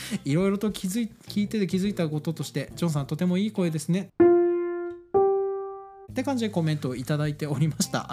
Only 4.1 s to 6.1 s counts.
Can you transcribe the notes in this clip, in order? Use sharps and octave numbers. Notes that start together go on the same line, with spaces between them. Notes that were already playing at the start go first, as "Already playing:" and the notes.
F4
G4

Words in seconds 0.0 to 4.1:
いろいろと気づい聞いてて気づいたこととしてジョンさんとてもいい声ですね。